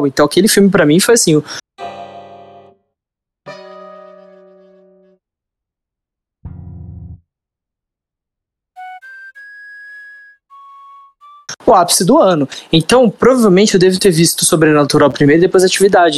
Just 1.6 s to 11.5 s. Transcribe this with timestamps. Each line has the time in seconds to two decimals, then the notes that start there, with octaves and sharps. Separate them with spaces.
1.78 G2 C#3 F3 G4
3.46 F#3 D5 D#5
6.45 D1 F2 C#3 F3
8.77 F#5
9.02 G6
9.35 G#6
10.50 C#6
11.21 D6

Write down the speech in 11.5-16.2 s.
o, ápice do ano. Então provavelmente eu devo ter visto sobrenatural primeiro e depois atividade.